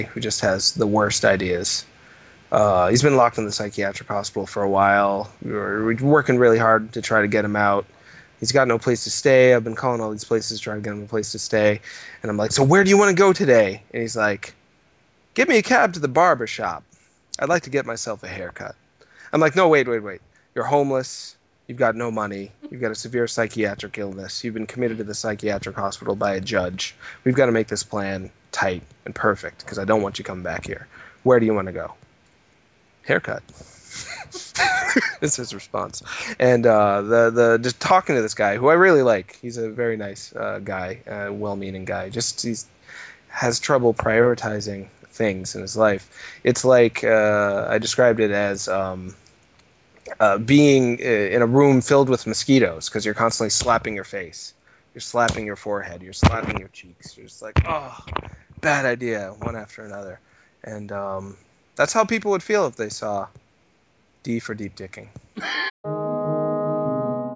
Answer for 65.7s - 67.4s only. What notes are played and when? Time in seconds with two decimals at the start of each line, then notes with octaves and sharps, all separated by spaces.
65.85 D#3 G#3
66.05 B3
66.24 D#3
66.44 B3
66.65 D#3
66.84 C3
67.05 B3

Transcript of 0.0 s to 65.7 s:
who just has the worst ideas. Uh, he's been locked in the psychiatric hospital for a while. We were we're working really hard to try to get him out. He's got no place to stay. I've been calling all these places trying to get him a place to stay. And I'm like, So where do you want to go today? And he's like, Give me a cab to the barber shop. I'd like to get myself a haircut. I'm like, no, wait, wait, wait. You're homeless. You've got no money. You've got a severe psychiatric illness. You've been committed to the psychiatric hospital by a judge. We've got to make this plan tight and perfect because I don't want you coming back here. Where do you want to go? Haircut. is his response. And uh, the the just talking to this guy who I really like. He's a very nice uh, guy, uh, well-meaning guy. Just he's has trouble prioritizing things in his life. It's like uh, I described it as um, uh, being uh, in a room filled with mosquitoes because you're constantly slapping your face, you're slapping your forehead, you're slapping your cheeks. You're just like, oh, bad idea, one after another, and um, that's how people would feel if they saw D for deep dicking.